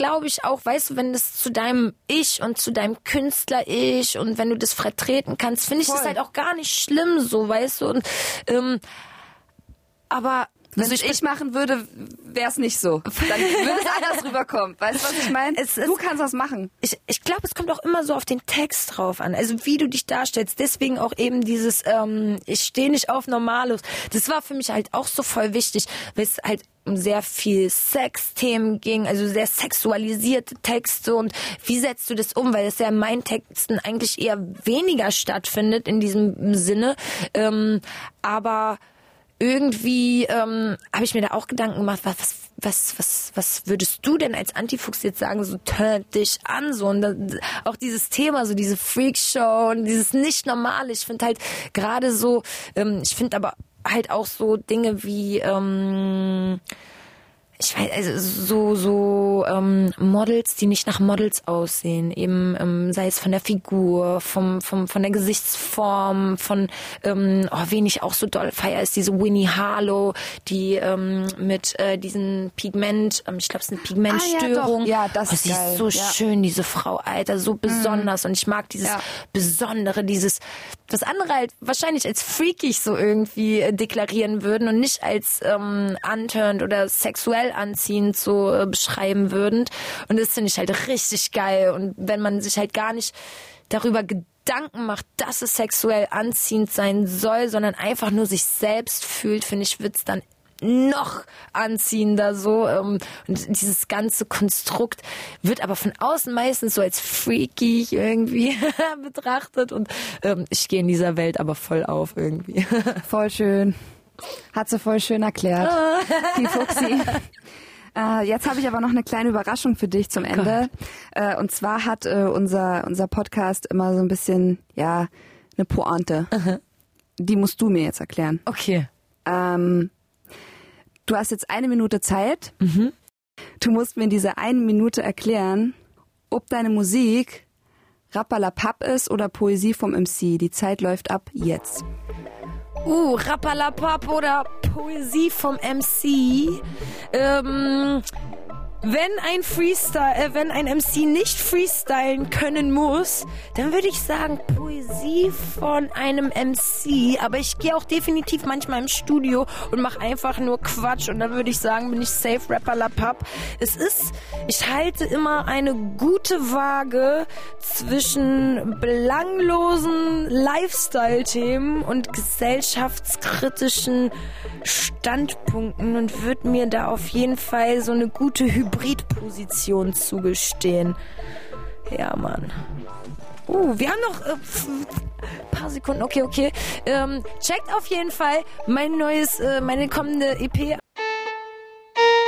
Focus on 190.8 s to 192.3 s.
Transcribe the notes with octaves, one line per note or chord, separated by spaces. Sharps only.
A4
A#4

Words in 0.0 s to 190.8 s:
glaube ich, auch, weißt du, wenn das zu deinem Ich und zu deinem Künstler-Ich und wenn du das vertreten kannst, finde ich Voll. das halt auch gar nicht schlimm, so, weißt du. Und ähm, aber wenn also ich, ich machen würde, wäre es nicht so. Dann würde es anders rüberkommen. Weißt du, was ich meine? Du kannst das machen. Ich, ich glaube, es kommt auch immer so auf den Text drauf an. Also wie du dich darstellst. Deswegen auch eben dieses, ähm, ich stehe nicht auf Normalos. Das war für mich halt auch so voll wichtig, weil es halt um sehr viel Sexthemen ging, also sehr sexualisierte Texte und wie setzt du das um, weil es ja in meinen Texten eigentlich eher weniger stattfindet in diesem Sinne, ähm, aber irgendwie ähm, habe ich mir da auch Gedanken gemacht, was, was, was, was würdest du denn als Antifuchs jetzt sagen, so turn dich an, so und dann, auch dieses Thema, so diese Freakshow und dieses nicht normale. Ich finde halt gerade so, ähm, ich finde aber halt auch so Dinge wie ähm, ich weiß, also so, so ähm, Models, die nicht nach Models aussehen, eben ähm, sei es von der Figur, vom, vom, von der Gesichtsform, von ähm, oh, wen ich auch so doll feier, ist diese Winnie Harlow, die ähm, mit äh, diesen Pigment, ähm, ich glaube, es ist eine Pigmentstörung. Ah, ja, ja, das oh, ist sie geil. ist so Ja. Mhm. schön, diese Frau, Alter, so besonders und ich mag dieses Ja. Besondere, dieses, was andere halt wahrscheinlich als freakig so irgendwie äh, deklarieren würden und nicht als ähm, unturned oder sexuell anziehend so äh, beschreiben würden. Und das finde ich halt richtig geil. Und wenn man sich halt gar nicht darüber Gedanken macht, dass es sexuell anziehend sein soll, sondern einfach nur sich selbst fühlt, finde ich, wird's dann noch anziehender so ähm, und dieses ganze Konstrukt wird aber von außen meistens so als freaky irgendwie betrachtet und ähm, ich gehe in dieser Welt aber voll auf irgendwie. Voll schön. Hat sie voll schön erklärt. Die Fuchsi. Äh, jetzt habe ich aber noch eine kleine Überraschung für dich zum Ende. Äh, und zwar hat äh, unser, unser Podcast immer so ein bisschen, ja, eine Pointe. Die musst du mir jetzt erklären. Okay. Ähm, du hast jetzt eine Minute Zeit. Du musst mir in dieser einen Minute erklären, ob deine Musik Rappalapap ist oder Poesie vom MC. Die Zeit läuft ab jetzt. Uh, Rappalapap oder Poesie vom MC. Ähm, wenn ein Freestyle, äh, wenn ein MC nicht freestylen können muss, dann würde ich sagen Poesie von einem MC. Aber ich gehe auch definitiv manchmal im Studio und mache einfach nur Quatsch und dann würde ich sagen, bin ich safe Rappalapap. Es ist, ich halte immer eine gute Waage zwischen belanglosen Lifestyle-Themen und gesellschaftskritischen Standpunkten und würde mir da auf jeden Fall so eine gute Hybridposition zugestehen. Ja, Mann. Uh, wir haben noch äh, paar Sekunden. Okay, okay. Ähm, checkt auf jeden Fall mein neues, äh, meine kommende EP